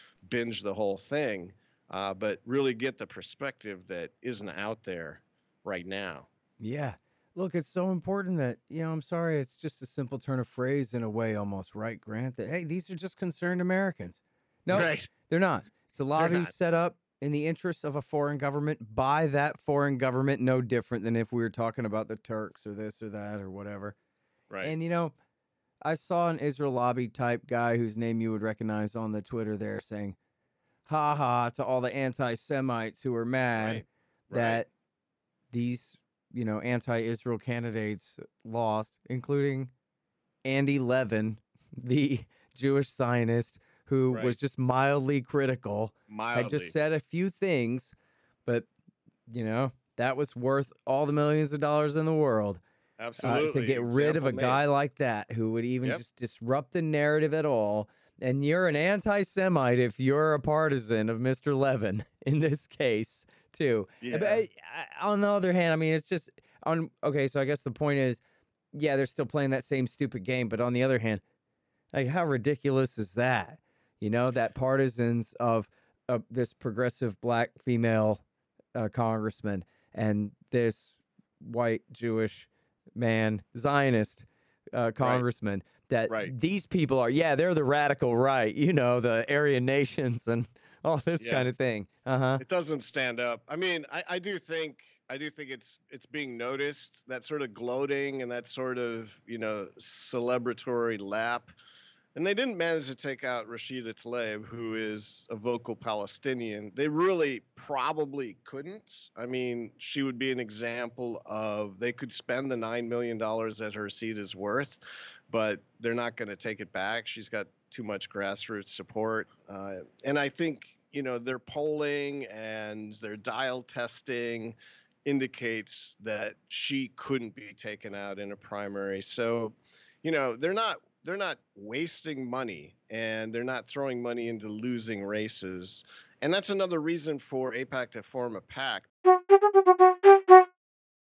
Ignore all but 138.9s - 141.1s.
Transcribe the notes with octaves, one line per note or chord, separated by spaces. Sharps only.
F#4
G4
G#4
G4
F#4
F#4
G4
F#4